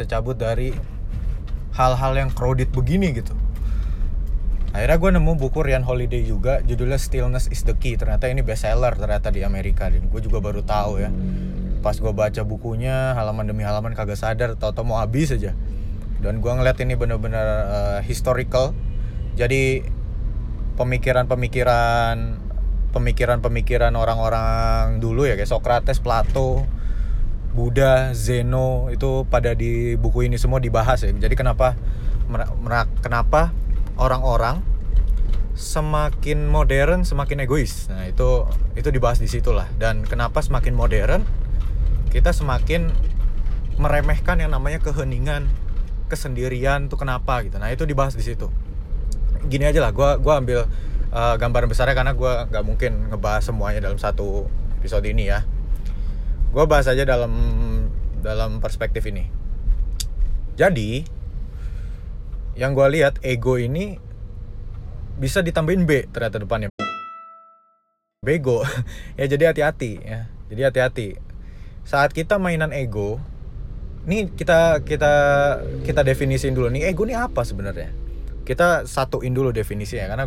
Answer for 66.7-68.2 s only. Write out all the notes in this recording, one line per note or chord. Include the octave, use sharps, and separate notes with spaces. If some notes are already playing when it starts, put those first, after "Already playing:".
E5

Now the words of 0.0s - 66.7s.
cabut dari hal-hal yang crowded begini gitu. Akhirnya gue nemu buku Ryan Holiday juga judulnya Stillness is the Key. Ternyata ini best seller ternyata di Amerika dan gue juga baru tahu ya. Pas gue baca bukunya halaman demi halaman kagak sadar tau-tau mau habis aja. Dan gue ngeliat ini bener-bener uh, historical. Jadi pemikiran-pemikiran pemikiran-pemikiran orang-orang dulu ya kayak Socrates, Plato, Buddha, Zeno itu pada di buku ini semua dibahas ya. Jadi kenapa kenapa orang-orang semakin modern semakin egois. Nah, itu itu dibahas di situlah. Dan kenapa semakin modern kita semakin meremehkan yang namanya keheningan, kesendirian itu kenapa gitu. Nah, itu dibahas di situ. Gini aja lah, gua gua ambil uh, gambaran besarnya karena gue nggak mungkin ngebahas semuanya dalam satu episode ini ya gue bahas aja dalam dalam perspektif ini. Jadi yang gue lihat ego ini bisa ditambahin B ternyata depannya.